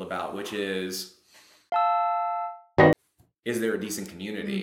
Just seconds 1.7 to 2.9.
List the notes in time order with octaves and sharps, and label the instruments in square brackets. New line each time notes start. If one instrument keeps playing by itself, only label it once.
[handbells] F5 A5 E6
[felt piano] G#1 D5 A#6 [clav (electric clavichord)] D#2 B2 [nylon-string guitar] D#3 F#4 B4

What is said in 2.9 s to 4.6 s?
is there a decent community